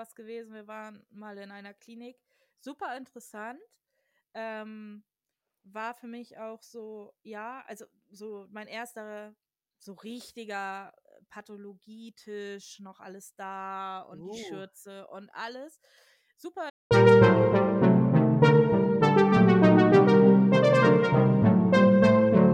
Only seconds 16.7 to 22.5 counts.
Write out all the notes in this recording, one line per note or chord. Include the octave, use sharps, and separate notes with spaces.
A#2 G3 A#4
A#4
A2 F#3 A3 C5
A2 G3
C3 F#3 A3
C3 D#3 A3
D3 A3 A#4
A2 G3
D3 G3 A4
G4
A#2 F#3 A3 G4
F#4
A#2 F#3 A3 D#4
F#4
C3 D#3 G3 G4
A#4
C3 G3
C3 D#3 A3 C5
D5
C5
D3 F#3 A3 A#4
A#4
C3 D#3 G3
A2 F#3 A3
A#2 G3 C5
A2 A3 C5
D3 F#3 A3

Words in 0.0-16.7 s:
was gewesen. Wir waren mal in einer Klinik. Super interessant. Ähm, war für mich auch so, ja, also so mein erster so richtiger äh, Pathologietisch, noch alles da und die Uh. Schürze und alles. Super